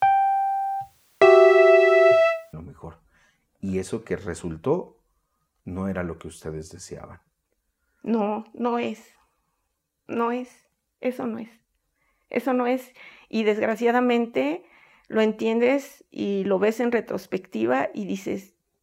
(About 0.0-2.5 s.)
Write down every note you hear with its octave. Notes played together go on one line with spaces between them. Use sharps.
G5
F#4 G4 E5